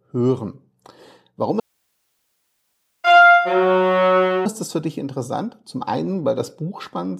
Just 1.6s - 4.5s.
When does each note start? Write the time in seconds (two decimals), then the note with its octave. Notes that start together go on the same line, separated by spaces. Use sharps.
3.05 F5
3.47 F#3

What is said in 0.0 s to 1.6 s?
hören. Warum